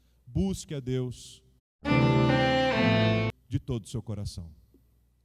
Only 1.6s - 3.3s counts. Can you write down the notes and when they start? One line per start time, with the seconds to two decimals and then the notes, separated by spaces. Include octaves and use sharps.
1.85 D2 C3 E3 G3 C4 D4
2.29 C4
2.72 A1 A2 F3 A3 B3